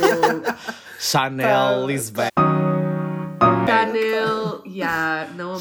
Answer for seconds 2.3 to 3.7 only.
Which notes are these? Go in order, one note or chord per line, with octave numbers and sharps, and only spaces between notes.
D#3 F#3 C#4 D#6
A#2 F#3 A#3 C#4 D#6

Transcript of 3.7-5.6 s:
Chanel, yeah, não amei.